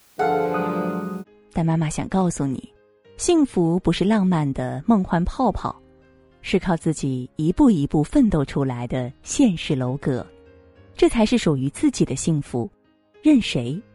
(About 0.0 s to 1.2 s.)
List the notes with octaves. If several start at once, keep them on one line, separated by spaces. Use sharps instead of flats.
G2 D3 F3 G#4 A4 F5 F#5
F#3 G#3 D#6 F#6